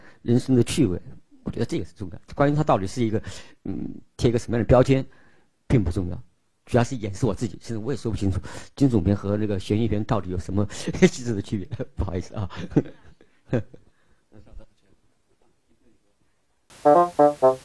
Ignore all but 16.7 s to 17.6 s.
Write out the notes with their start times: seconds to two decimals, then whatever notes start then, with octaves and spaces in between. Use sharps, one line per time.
16.85 D3
16.95 F3
17.19 D3
17.43 C3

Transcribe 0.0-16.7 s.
人生的趣味。我觉得这个是重要。关于他到底是一个，嗯，贴一个什么样的标签，并不重要，主要是掩饰我自己。其实我也说不清楚，惊悚片和那个悬疑片到底有什么 细致的区别。不好意思啊。